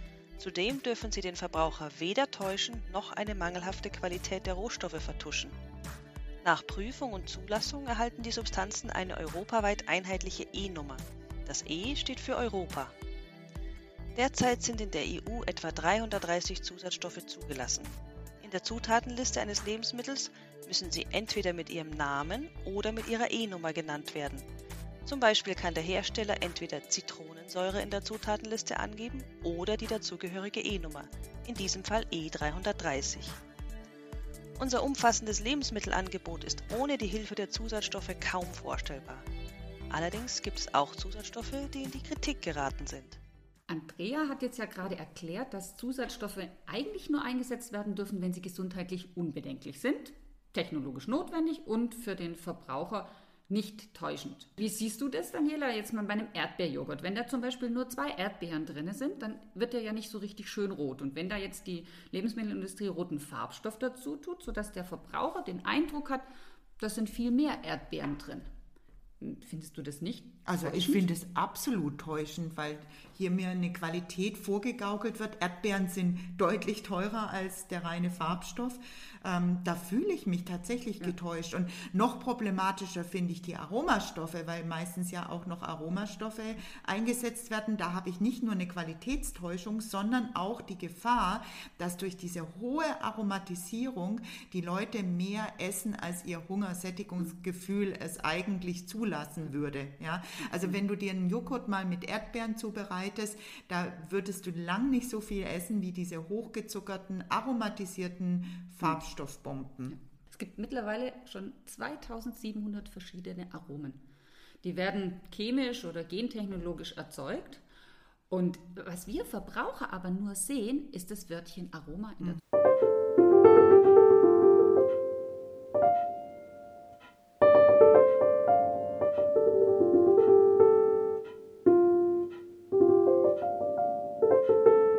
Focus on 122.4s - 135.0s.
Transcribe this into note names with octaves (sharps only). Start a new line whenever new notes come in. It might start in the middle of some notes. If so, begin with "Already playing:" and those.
D5
C5
A4
F4
G4
A4
A4
G4
G4
A4
G4
F4
G4
A4
C5
D5
F5
D5
D5
D5
A4
C5
D5
F5
D5
D5
A4
A4
G4
A4
G4
F4
F4
G4
A4
G4
A4
F4
G4
F4
G4
C5
D5
F5
D5
F5
A4
C5
A4
A4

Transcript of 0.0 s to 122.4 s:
Zudem dürfen sie den Verbraucher weder täuschen noch eine mangelhafte Qualität der Rohstoffe vertuschen. Nach Prüfung und Zulassung erhalten die Substanzen eine europaweit einheitliche E-Nummer. Das E steht für Europa. Derzeit sind in der EU etwa 330 Zusatzstoffe zugelassen. In der Zutatenliste eines Lebensmittels müssen sie entweder mit ihrem Namen oder mit ihrer E-Nummer genannt werden. Zum Beispiel kann der Hersteller entweder Zitronensäure in der Zutatenliste angeben oder die dazugehörige E-Nummer, in diesem Fall E330. Unser umfassendes Lebensmittelangebot ist ohne die Hilfe der Zusatzstoffe kaum vorstellbar. Allerdings gibt es auch Zusatzstoffe, die in die Kritik geraten sind. Andrea hat jetzt ja gerade erklärt, dass Zusatzstoffe eigentlich nur eingesetzt werden dürfen, wenn sie gesundheitlich unbedenklich sind, technologisch notwendig und für den Verbraucher nicht täuschend. Wie siehst du das, Daniela, jetzt mal bei einem Erdbeerjoghurt? Wenn da zum Beispiel nur zwei Erdbeeren drin sind, dann wird der ja nicht so richtig schön rot. Und wenn da jetzt die Lebensmittelindustrie roten Farbstoff dazu tut, sodass der Verbraucher den Eindruck hat, da sind viel mehr Erdbeeren drin. Findest du das nicht? Also ich finde es absolut täuschend, weil hier mir eine Qualität vorgegaukelt wird. Erdbeeren sind deutlich teurer als der reine Farbstoff. Ähm, da fühle ich mich tatsächlich ja. getäuscht. Und noch problematischer finde ich die Aromastoffe, weil meistens ja auch noch Aromastoffe eingesetzt werden. Da habe ich nicht nur eine Qualitätstäuschung, sondern auch die Gefahr, dass durch diese hohe Aromatisierung die Leute mehr essen, als ihr Hungersättigungsgefühl es eigentlich zulassen würde. Ja, also wenn du dir einen Joghurt mal mit Erdbeeren zubereitest, da würdest du lang nicht so viel essen wie diese hochgezuckerten, aromatisierten Farbstoffbomben. Es gibt mittlerweile schon 2700 verschiedene Aromen. Die werden chemisch oder gentechnologisch erzeugt. Und was wir Verbraucher aber nur sehen, ist das Wörtchen Aroma in der mhm.